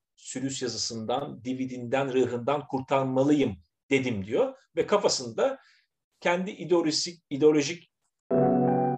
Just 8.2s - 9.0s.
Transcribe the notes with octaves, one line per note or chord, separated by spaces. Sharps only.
C#3 F#3 B3 E5
F#5
E5
G5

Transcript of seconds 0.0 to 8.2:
sülüs yazısından, dividinden, rıhından kurtarmalıyım dedim diyor ve kafasında kendi ideolojik ideolojik